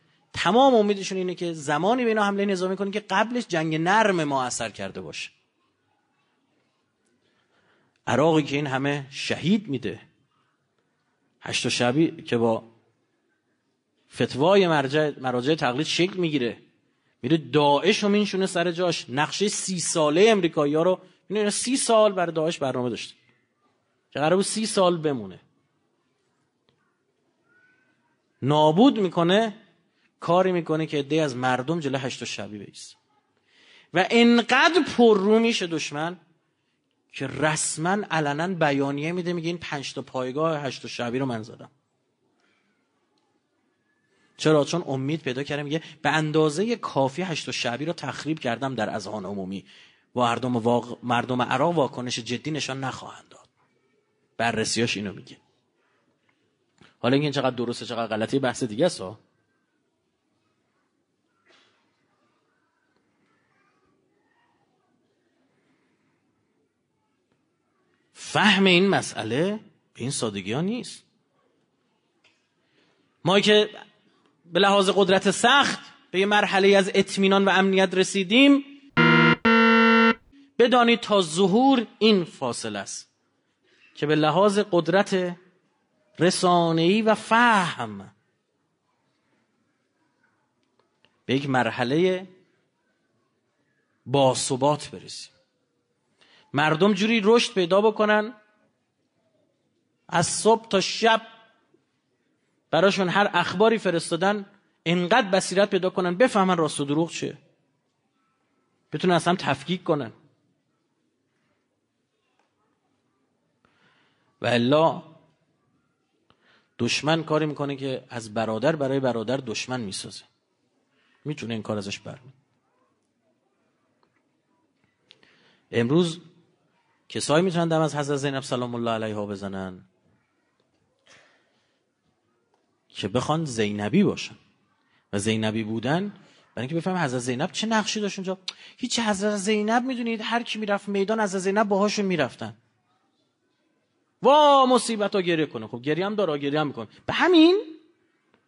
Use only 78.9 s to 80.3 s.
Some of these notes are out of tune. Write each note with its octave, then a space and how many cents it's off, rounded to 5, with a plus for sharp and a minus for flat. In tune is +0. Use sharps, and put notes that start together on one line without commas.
E3 -20 A#3 +30 F4 -10
A#3 -40 B4 +25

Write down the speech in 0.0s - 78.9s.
تمام امیدشون اینه که زمانی به اینا حمله نظامی کنیم که قبلش جنگ نرم ما اثر کرده باشه. عراقی که این همه شهید میده هشت شبی که با فتوای مرجع مراجع تقلید شکل می‌گیره میره داعش رو مینشونه سر جاش. نقشه سی ساله امریکایی ها رو اینه سی سال برای داعش برنامه داشته. که قرار بود؟ سی سال بمونه. نابود می‌کنه کاری می‌کنه که عده از مردم جلو هشت شبی بیست. و انقدر پر رو میشه دشمن که رسما علنا بیانیه میده میگه این پنج تا پایگاه هشت شبی رو من زدم. چرا؟ چون امید پیدا کردم میگه به اندازه کافی هشت شعبی رو تخریب کردم در اذهان عمومی. و مردم, واق... مردم عراق واکنش جدی نشان نخواهند داد. بررسیاش اینو میگه. حالا این چقدر درسته چقدر غلطی بحث دیگه است فهم این مسئله به این سادگی ها نیست. ما که به لحاظ قدرت سخت به یه مرحله از اطمینان و امنیت رسیدیم